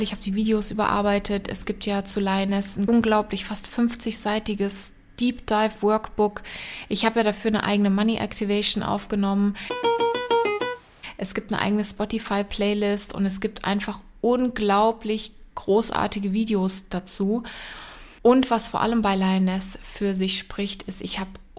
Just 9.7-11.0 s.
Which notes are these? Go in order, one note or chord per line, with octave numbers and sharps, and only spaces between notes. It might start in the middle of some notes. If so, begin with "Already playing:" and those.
B4
A#4
A#4
B4
A#4
G#4
B4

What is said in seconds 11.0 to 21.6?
Es gibt eine eigene Spotify Playlist und es gibt einfach unglaublich großartige Videos dazu. Und was vor allem bei Lioness für sich spricht, ist, ich habe